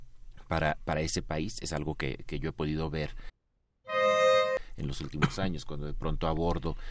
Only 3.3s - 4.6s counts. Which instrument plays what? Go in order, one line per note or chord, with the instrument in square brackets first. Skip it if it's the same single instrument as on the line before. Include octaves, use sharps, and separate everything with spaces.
[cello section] C5 [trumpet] D#5